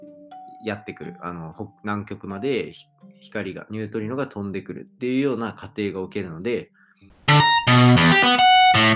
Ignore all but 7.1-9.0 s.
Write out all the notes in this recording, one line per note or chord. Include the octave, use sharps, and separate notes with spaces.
D3
A#5
B2
E2
G4
B3
F#5
A2